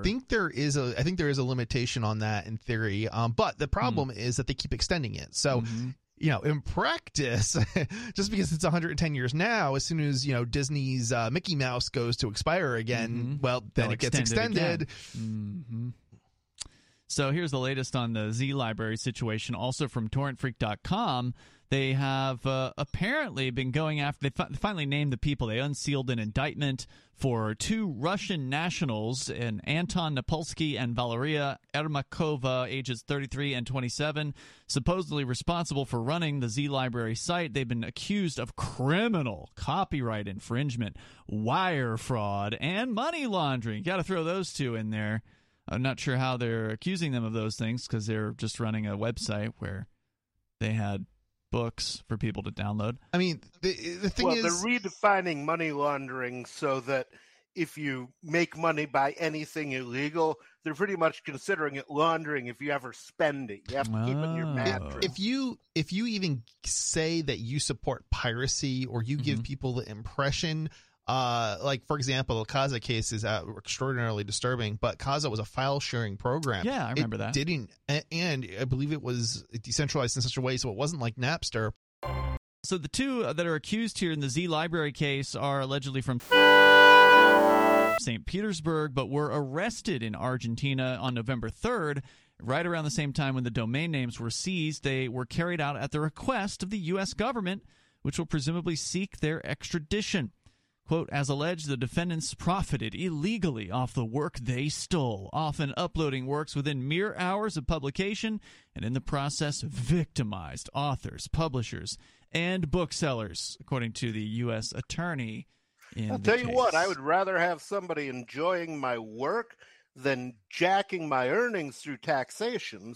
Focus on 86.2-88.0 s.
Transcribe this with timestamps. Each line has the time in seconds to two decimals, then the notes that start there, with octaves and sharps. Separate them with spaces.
86.32 D3 G3 D4 B4
87.09 A2 G3 D4
87.47 E5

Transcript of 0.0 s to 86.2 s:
I think there is a I think there is a limitation on that in theory. Um, but the problem Hmm. is that they keep extending it. So Mm-hmm. You know, in practice, just because it's 110 years now, as soon as you know Disney's uh, Mickey Mouse goes to expire again, well, then Mm-hmm. They'll it gets extended, it again. So here's the latest on the Z library situation, also from torrentfreak.com. They have uh, apparently been going after, they fi- finally named the people. They unsealed an indictment for two Russian nationals, and Anton Napolsky and Valeria Ermakova, ages 33 and 27, supposedly responsible for running the Z library site. They've been accused of criminal copyright infringement, wire fraud, and money laundering. Got to throw those two in there. I'm not sure how they're accusing them of those things because they're just running a website where they had books for people to download. I mean, the the thing well, is, they're redefining money laundering so that if you make money by anything illegal, they're pretty much considering it laundering if you ever spend it. You have to keep it in your Oh. mattress. if you if you even say that you support piracy or you Mm-hmm. give people the impression uh like for example the Kazaa case is uh, extraordinarily disturbing but Kazaa was a file sharing program Yeah, I remember it that. didn't and i believe it was decentralized in such a way so it wasn't like napster So the two that are accused here in the Z Library case are allegedly from